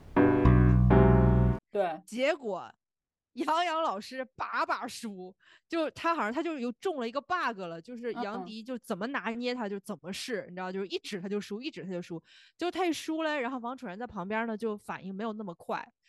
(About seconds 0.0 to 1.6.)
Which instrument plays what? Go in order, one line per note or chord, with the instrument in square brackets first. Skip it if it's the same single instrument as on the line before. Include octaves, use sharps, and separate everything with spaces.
[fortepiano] G2 B2
[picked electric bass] B1
[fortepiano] G#2 C3 F#3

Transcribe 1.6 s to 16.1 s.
对，结果杨洋老师把把输，就他好像他就是又中了一个 bug 了，就是杨迪就怎么拿捏他就怎么试，你知道，就是一指他就输，一指他就输，就他一输了，然后王楚然在旁边呢就反应没有那么快，